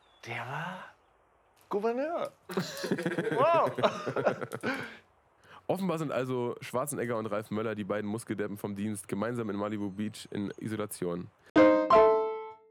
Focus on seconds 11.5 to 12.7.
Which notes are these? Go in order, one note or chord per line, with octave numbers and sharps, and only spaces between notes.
D#4 C5
A4 E5 C6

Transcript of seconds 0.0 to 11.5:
der war Gouverneur. wow. Offenbar sind also Schwarzenegger und Ralf Möller, die beiden Muskeldeppen vom Dienst, gemeinsam in Malibu Beach in Isolation.